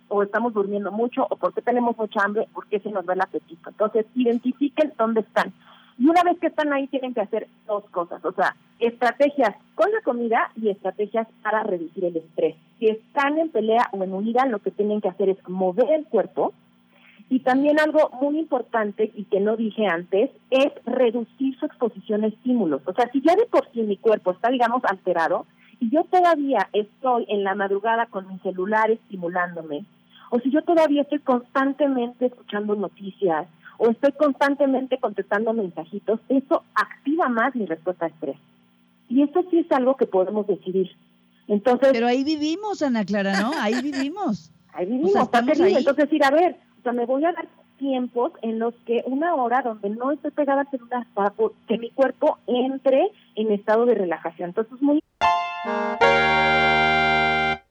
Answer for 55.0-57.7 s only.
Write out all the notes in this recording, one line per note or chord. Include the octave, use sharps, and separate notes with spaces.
F5 A5 C6
G#3 A#3
D#2 A#4 C#5 F5 G5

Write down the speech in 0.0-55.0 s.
o estamos durmiendo mucho o por qué tenemos mucha hambre, por qué se nos va el apetito. Entonces, identifiquen dónde están. Y una vez que están ahí tienen que hacer dos cosas, o sea, estrategias con la comida y estrategias para reducir el estrés. Si están en pelea o en unidad, lo que tienen que hacer es mover el cuerpo. Y también algo muy importante y que no dije antes es reducir su exposición a estímulos. O sea, si ya de por sí mi cuerpo está, digamos, alterado y yo todavía estoy en la madrugada con mi celular estimulándome, o si yo todavía estoy constantemente escuchando noticias, o estoy constantemente contestando mensajitos, eso activa más mi respuesta a estrés. Y eso sí es algo que podemos decidir. Entonces, Pero ahí vivimos, Ana Clara, ¿no? Ahí vivimos. ahí vivimos, ahí. Entonces, ir a ver, o sea, me voy a dar tiempos en los que una hora donde no estoy pegada al celular para que mi cuerpo entre en estado de relajación. Entonces, es muy